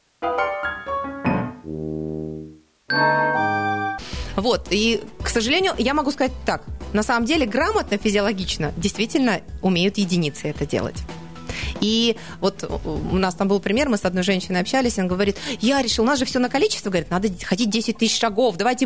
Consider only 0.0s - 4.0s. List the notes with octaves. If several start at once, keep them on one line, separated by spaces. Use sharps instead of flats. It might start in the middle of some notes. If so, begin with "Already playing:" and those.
E4 B4 F5 G5 D#6
D5 G5 C6 F6 C#7
F6 G#6
C#5 C#6
C#4
G1 F2 B2 D3 D#7
D#2
D3 A3 B3 D#4 G6
G#2 G5 D6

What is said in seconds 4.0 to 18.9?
Вот, и, к сожалению, я могу сказать так, на самом деле грамотно, физиологично, действительно умеют единицы это делать. И вот у нас там был пример, мы с одной женщиной общались, и он говорит, я решил, у нас же все на количество, говорит, надо ходить 10 тысяч шагов, давайте